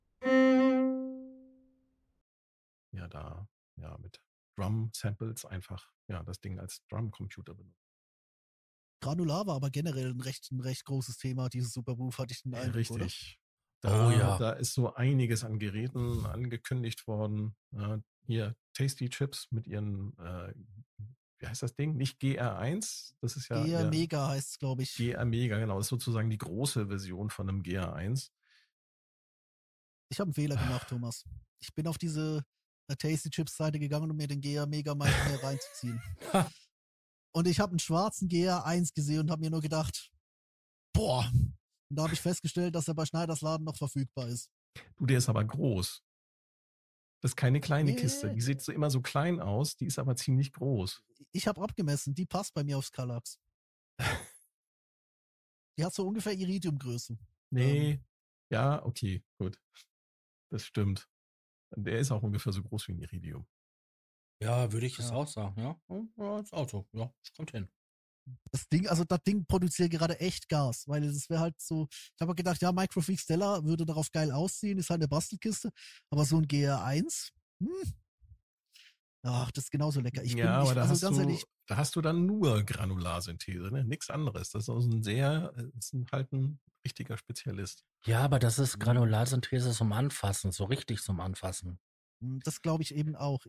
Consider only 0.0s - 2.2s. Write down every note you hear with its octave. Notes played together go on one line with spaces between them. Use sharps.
C4